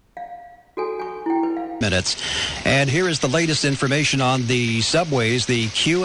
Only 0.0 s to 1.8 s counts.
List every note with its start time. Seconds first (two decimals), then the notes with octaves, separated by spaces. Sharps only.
0.17 F5
0.77 F#4 A4 G#5
0.99 G#5 C#6
1.26 E4 G5
1.43 B4
1.57 F5